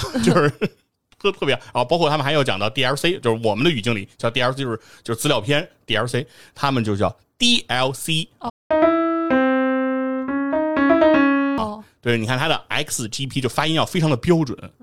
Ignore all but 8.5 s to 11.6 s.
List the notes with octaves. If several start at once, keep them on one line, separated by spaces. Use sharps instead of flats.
D#4
E4
C4
C#4
D#4
C#4
E4
D#4
C#4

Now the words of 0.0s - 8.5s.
就是特特别啊。包括他们还要讲到 DLC，就是我们的语境里叫 DLC，就是就是资料片 DLC，他们就叫 DLC 啊。